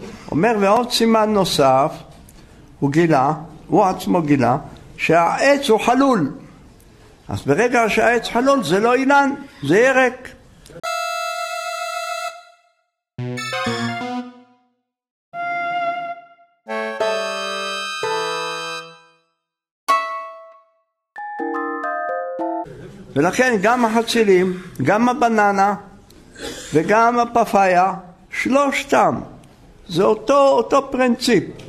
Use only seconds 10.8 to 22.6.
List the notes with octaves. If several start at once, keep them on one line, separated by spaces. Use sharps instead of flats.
E5 F5 E6
B2
E6 A6 C#7
C5 F#5 D#6
A#2 A#3 C#6 G#6 A6
F5
B3
F5
A3 C#5 G5
G3 A4 C#5 E5 D#6 E6 G6
E3 A4 B4
E5 C#6
G#5 A6
D4 E4 A#4 G5 A6
C6 D#6 E6 A6
D#5 F5 D#6 G6 A6
C5
E4 E5 F5 A5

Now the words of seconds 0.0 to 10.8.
אומר, ועוד סימן נוסף, הוא גילה, הוא עצמו גילה, שהעץ הוא חלול. אז ברגע שהעץ חלול זה לא אילן, זה ירק.